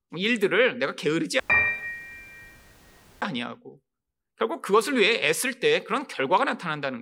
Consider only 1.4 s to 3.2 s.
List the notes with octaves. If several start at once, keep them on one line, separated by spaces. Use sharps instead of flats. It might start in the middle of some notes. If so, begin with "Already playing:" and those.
A#6 D7